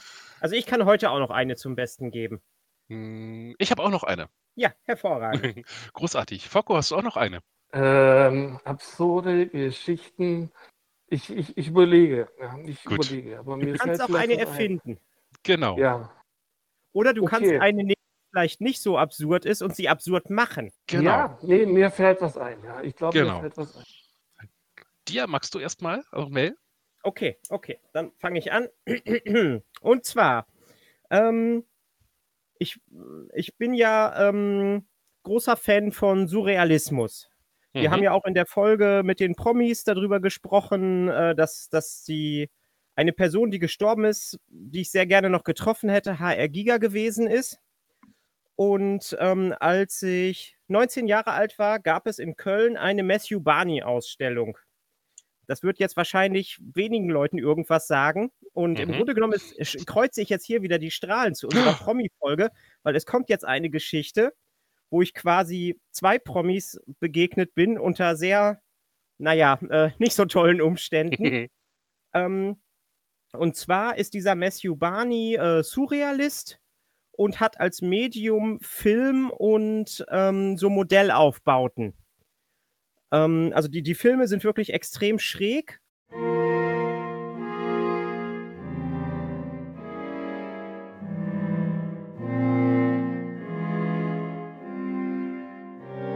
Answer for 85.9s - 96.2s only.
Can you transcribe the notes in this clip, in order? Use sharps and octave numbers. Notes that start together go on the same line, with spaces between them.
E3 A#3 F4 A#4
F3 A#3 F4 G#4
E2 C#3 G3 C4 G4
G3 A#3 C#4 E4 G#4
G#2 E3 G3
A#2 F3 C4
E3 G#3 C#4 F4 G#4
G3 C4 F4
C3 G3 C#4 G4 A#4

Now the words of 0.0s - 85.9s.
Äh, also ich kann heute auch noch eine zum Besten geben. Hm, Ich habe auch noch eine. Ja, hervorragend. Großartig. Focko, hast du auch noch eine? Ähm, absurde Geschichten. Ich, ich, ich überlege. Ja, ich Gut. überlege. Aber mir Du kannst auch eine was ein. erfinden. Genau. Ja. Oder du kannst Okay. eine nehmen, vielleicht nicht so absurd ist und sie absurd machen. genau. Ja, nee, mir fällt was ein. Ja, ich glaube, Genau. mir fällt was ein. Dir magst du erstmal, also Mel? Okay, okay, dann fange ich an. Und zwar, ähm, ich, ich bin ja ähm, großer Fan von Surrealismus. Wir Mhm. haben ja auch in der Folge mit den Promis darüber gesprochen, äh, dass, dass die eine Person, die gestorben ist, die ich sehr gerne noch getroffen hätte, HR Giga gewesen ist. Und ähm, als ich 19 Jahre alt war, gab es in Köln eine Matthew Barney-Ausstellung. Das wird jetzt wahrscheinlich wenigen Leuten irgendwas sagen. Und im Mhm. Grunde genommen ist, kreuze ich jetzt hier wieder die Strahlen zu unserer Promi-Folge, weil es kommt jetzt eine Geschichte, wo ich quasi zwei Promis begegnet bin unter sehr, naja, äh, nicht so tollen Umständen. ähm, und zwar ist dieser Matthew Barney äh, Surrealist und hat als Medium Film und ähm, so Modellaufbauten. Ähm, also die, die Filme sind wirklich extrem schräg.